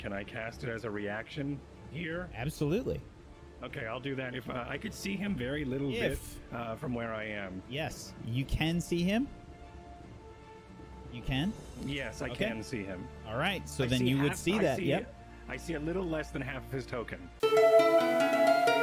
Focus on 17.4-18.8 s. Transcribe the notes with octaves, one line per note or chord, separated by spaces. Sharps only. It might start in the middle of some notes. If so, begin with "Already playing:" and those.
A4
E5
E4
B3
C#4
E5
F5
A#4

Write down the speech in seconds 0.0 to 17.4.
Can I cast it as a reaction here? Absolutely. Okay, I'll do that. If uh, I could see him very little If- bit uh, from where I am. Yes, you can see him. You can. Yes, I Okay. can see him. All right. So I then you would see I that. see- yep. I see a little less than half of his token.